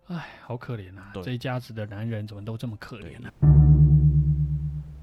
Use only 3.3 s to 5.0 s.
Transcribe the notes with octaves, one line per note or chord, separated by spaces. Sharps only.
C#2 D3 D#3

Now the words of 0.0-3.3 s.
哎，好可怜啊！这一家子的男人怎么都这么可怜呢？